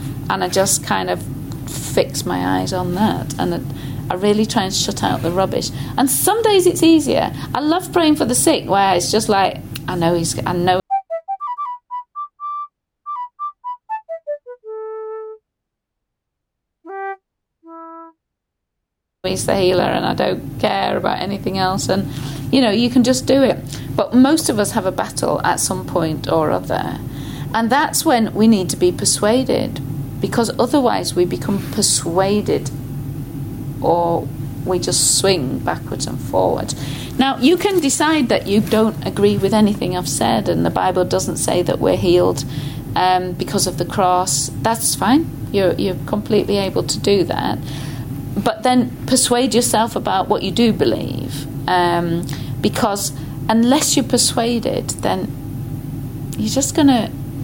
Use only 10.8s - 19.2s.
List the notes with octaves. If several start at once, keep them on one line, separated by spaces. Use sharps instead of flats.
G5
E5
G5
D6
B5
D6
B5
B5
D6
D6
D6
B5
D6
B5
A5
E5
D5
B4
A4
E4
G4
E4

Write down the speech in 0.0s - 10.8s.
and I just kind of fix my eyes on that. And I really try and shut out the rubbish. And some days it's easier. I love praying for the sick, where it's just like I know he's I know